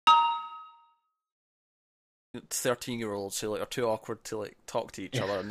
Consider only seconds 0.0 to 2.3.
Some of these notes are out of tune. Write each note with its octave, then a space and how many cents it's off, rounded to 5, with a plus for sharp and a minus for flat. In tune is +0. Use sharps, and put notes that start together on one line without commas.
A#5 +0 D#6 +35